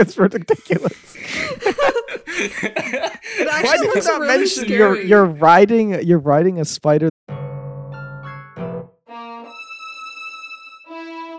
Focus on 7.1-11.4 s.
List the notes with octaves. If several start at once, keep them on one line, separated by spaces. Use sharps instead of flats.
G1 C#3 C#6
A5 F6
C#6 E6 F#6 G#6 C7
F1 A#1 F3 G4 B4 E5
A#3
E6
E4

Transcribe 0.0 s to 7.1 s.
It's ridiculous. It Why did you looks not really mention you're you're riding you're riding a spider